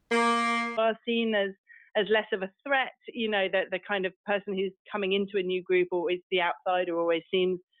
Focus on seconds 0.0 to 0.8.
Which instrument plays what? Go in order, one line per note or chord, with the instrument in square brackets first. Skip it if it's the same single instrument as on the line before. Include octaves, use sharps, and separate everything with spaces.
[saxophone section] A#3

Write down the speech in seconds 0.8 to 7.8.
are seen as as less of a threat. You know, that the kind of person who's coming into a new group or is the outsider always seems